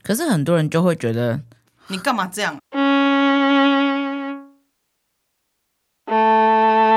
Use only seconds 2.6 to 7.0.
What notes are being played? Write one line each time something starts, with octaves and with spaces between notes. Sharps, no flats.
C#4
A3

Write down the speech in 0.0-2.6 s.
可是很多人就会觉得。你干嘛这样啊？